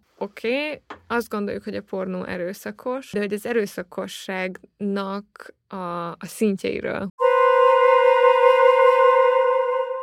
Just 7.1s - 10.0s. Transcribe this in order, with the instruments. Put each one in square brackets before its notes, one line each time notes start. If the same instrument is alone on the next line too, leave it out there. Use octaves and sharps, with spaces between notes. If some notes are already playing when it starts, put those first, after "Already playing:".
[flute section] B4 C5 A#5 C6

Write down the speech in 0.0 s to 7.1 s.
Oké, okay, azt gondoljuk, hogy a pornó erőszakos, de hogy az erőszakosságnak a, a szintjeiről